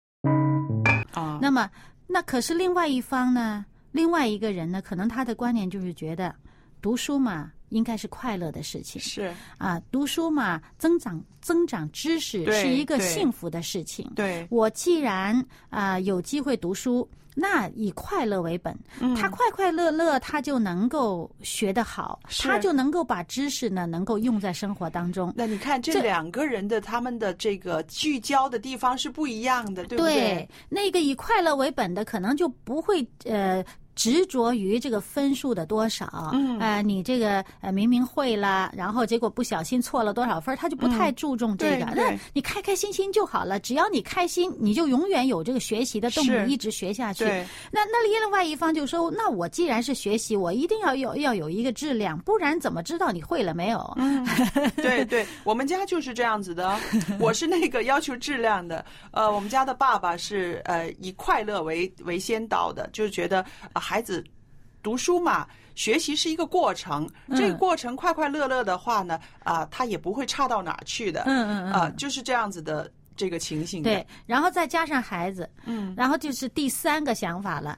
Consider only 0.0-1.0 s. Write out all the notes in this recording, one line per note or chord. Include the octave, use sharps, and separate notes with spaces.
C#3 D#4 B5
A2
D7 D#7